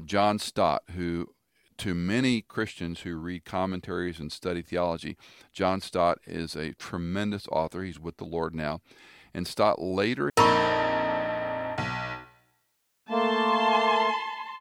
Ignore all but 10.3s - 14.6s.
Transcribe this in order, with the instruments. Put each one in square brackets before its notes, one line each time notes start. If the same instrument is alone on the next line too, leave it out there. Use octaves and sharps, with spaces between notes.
[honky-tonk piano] A#1 F2 A5 [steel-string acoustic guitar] D#4 [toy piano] A#4 B5 C#6
[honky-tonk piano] B1
[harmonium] A3 A#3 [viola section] A5 C6